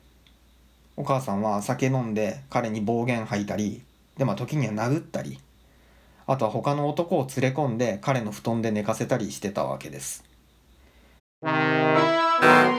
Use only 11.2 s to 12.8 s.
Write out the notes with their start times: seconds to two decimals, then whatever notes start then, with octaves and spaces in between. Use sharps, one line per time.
11.44 C3 D#3
11.95 E4 E6
12.42 A2 D#3 F#3 B3 F#4 A#4 C6